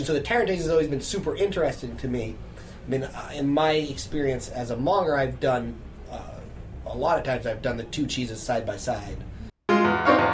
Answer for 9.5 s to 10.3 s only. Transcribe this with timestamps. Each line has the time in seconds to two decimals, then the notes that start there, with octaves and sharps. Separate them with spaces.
9.69 G#3 F4
9.85 E2
10.05 C4 D4 D#4 C#5 F5
10.18 E2